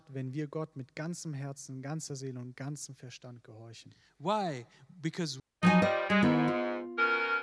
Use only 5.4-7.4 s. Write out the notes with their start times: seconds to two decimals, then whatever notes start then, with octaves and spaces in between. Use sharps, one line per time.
5.63 F3 F#3 D#4 G#5
5.82 F3 G3 C5 D#5
6.10 G3 G#3
6.22 G#2 D#3 B3 E4
6.48 F4
6.98 B2 C#4 A#4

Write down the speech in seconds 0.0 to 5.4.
wenn wir Gott mit ganzem Herzen, ganzer Seele und ganzem Verstand gehorchen. Why? Because